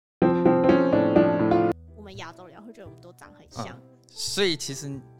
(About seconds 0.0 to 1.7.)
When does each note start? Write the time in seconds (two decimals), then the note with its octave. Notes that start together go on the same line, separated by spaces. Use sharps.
0.22 F3 C4
0.46 F3 C4
0.64 C4
0.69 F3 C#4
0.92 A2 D4
1.16 F3 D4
1.39 A2
1.51 F4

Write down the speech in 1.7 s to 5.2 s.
我们亚洲人，会觉得我们都长很像。嗯、所以其实